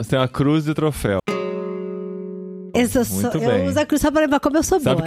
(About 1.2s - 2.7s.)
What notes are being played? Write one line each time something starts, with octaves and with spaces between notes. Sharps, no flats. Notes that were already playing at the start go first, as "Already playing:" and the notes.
F#3 G#3